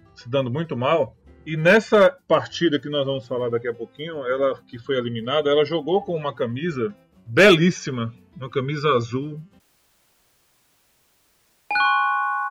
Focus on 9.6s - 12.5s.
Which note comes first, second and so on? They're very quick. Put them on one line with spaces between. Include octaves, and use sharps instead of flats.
G#5 F#6 C#6 C6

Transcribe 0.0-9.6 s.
se dando muito mal. E nessa partida que nós vamos falar daqui a pouquinho, ela que foi eliminada, ela jogou com uma camisa belíssima, uma camisa azul